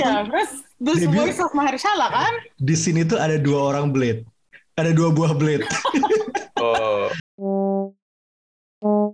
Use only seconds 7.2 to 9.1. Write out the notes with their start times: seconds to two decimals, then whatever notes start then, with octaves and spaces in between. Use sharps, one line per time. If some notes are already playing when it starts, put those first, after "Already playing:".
7.41 G3
8.84 G#3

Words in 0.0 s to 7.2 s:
Iya, terus the voice of Mahershala kan? di sini tuh ada dua orang blade. Ada dua buah blade. Oh.